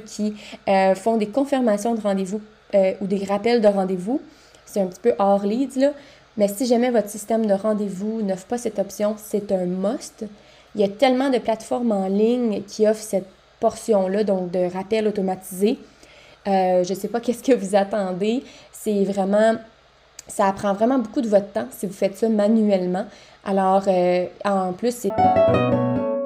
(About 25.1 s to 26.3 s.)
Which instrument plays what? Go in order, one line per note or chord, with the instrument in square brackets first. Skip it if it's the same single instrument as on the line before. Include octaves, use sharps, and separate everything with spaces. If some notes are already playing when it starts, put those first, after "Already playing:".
Already playing: [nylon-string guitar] A3
F#5
C#4
E5
B2
D#5
A3 C#5
C#4